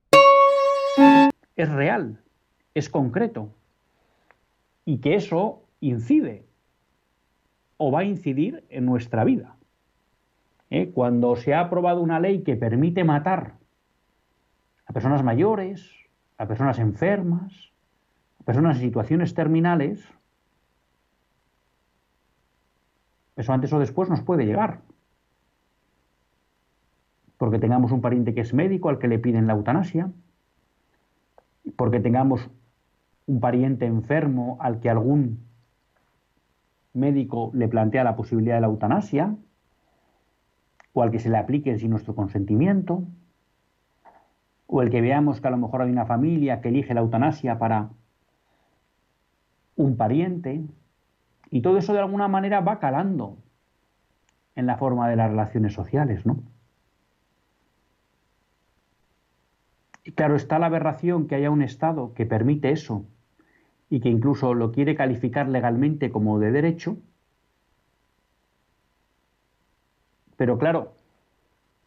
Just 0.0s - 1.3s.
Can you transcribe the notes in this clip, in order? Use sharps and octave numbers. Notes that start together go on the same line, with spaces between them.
C#5
C#4 A5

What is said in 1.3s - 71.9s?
es real, es concreto, y que eso incide o va a incidir en nuestra vida. ¿Eh? Cuando se ha aprobado una ley que permite matar a personas mayores, a personas enfermas, a personas en situaciones terminales, eso antes o después nos puede llegar. Porque tengamos un pariente que es médico al que le piden la eutanasia, porque tengamos un pariente enfermo al que algún médico le plantea la posibilidad de la eutanasia, o al que se le aplique sin nuestro consentimiento, o el que veamos que a lo mejor hay una familia que elige la eutanasia para un pariente, y todo eso de alguna manera va calando en la forma de las relaciones sociales, ¿no? Y claro, está la aberración que haya un Estado que permite eso y que incluso lo quiere calificar legalmente como de derecho. Pero claro,